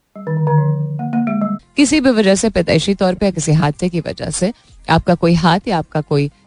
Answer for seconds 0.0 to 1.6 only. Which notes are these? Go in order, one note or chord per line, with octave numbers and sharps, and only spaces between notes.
G3
D#3
D3
D3
F3
A#3
A#3
G#3
G3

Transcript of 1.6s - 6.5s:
किसी भी वजह से पैदाइशी तौर पर किसी हादसे की वजह से आपका कोई हाथ या आपका कोई